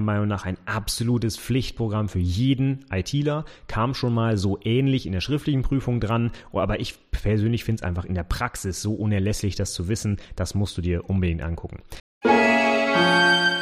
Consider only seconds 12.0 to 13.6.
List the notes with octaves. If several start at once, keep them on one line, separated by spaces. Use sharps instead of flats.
A#3 C#4 G#4 E5 G#5
F3 G6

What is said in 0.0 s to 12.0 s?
Meinung Meinung nach ein absolutes Pflichtprogramm für jeden ITler. Kam schon mal so ähnlich in der schriftlichen Prüfung dran, oh, aber ich persönlich finde es einfach in der Praxis so unerlässlich, das zu wissen. Das musst du dir unbedingt angucken.